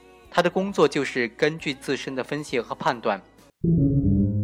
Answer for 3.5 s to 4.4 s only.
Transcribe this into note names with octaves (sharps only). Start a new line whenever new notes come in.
E3
C#3
C#3
G2
G#2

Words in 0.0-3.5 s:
他的工作就是根据自身的分析和判断，